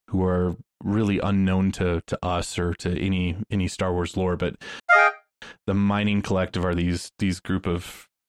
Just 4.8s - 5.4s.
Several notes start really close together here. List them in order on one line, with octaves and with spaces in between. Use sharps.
F5 D#5 G#4 G5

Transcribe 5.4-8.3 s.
the mining collective are these these group of